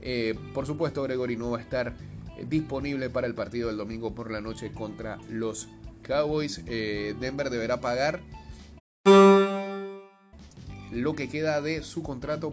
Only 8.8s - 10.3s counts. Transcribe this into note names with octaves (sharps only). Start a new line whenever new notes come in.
G3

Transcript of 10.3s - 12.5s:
lo que queda de su contrato